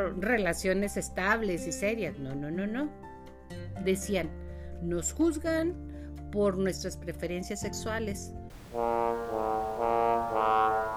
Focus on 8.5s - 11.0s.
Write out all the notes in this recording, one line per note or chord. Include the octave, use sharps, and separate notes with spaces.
A#2
A2
A#2
A2